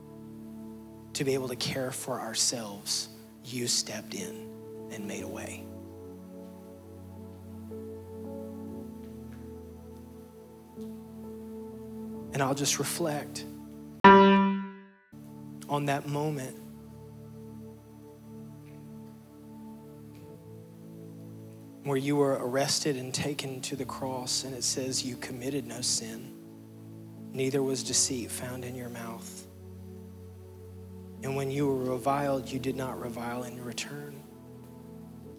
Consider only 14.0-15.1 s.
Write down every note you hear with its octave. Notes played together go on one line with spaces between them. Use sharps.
G3